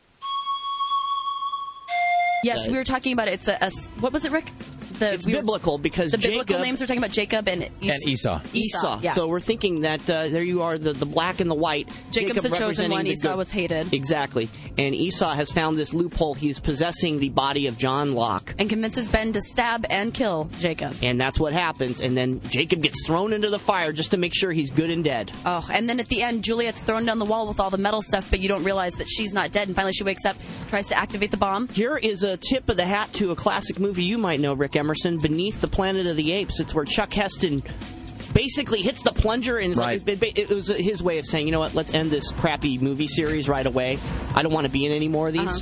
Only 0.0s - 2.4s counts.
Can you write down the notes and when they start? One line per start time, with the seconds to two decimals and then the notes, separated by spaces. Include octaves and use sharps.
0.22 C#6
1.89 F5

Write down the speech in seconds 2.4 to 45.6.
Yes, Uh, we were talking about it. It's a what was it, Rick? The it's we- biblical because the biblical names we're talking about Jacob and Es- And Esau. Esau. yeah. So we're thinking that uh, there you are, the, the black and the white. Jacob's Jacob the chosen one. the Esau good- was hated. Exactly. And Esau has found this loophole. He's possessing the body of John Locke. and convinces Ben to stab and kill Jacob. And that's what happens. And then Jacob gets thrown into the fire just to make sure he's good and dead. Oh, and then at the end, Juliet's thrown down the wall with all the metal stuff, but you don't realize that she's not dead. And finally, she wakes up, tries to activate the bomb. Here is a tip of the hat to a classic movie you might know, Rick Emerson, Beneath the Planet of the Apes. It's where Chuck Heston basically hits the plunger and it's like, it, it- it was his way of saying, you know what, let's end this crappy movie series right away. I don't want to be in any more of these.